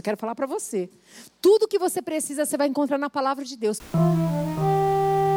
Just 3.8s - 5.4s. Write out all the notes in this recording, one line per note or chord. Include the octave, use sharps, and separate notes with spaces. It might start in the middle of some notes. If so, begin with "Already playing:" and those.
E3 F4
E4
D4
D#4
D#3 G4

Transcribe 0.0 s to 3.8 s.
Eu quero falar para você. Tudo que você precisa, você vai encontrar na palavra de Deus.